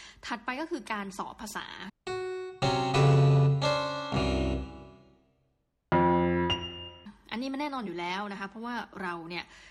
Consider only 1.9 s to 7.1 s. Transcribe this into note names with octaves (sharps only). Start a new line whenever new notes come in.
F#4
C3 F#3 C4 C#4
F2 C#3 F#4 G4 B4 E5
C#4 D4 C5
C2 F#2 E3
F2
F7